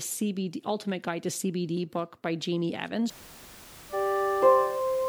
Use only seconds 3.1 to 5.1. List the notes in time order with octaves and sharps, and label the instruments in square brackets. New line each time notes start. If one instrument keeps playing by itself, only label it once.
[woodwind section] G4 D5
[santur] C5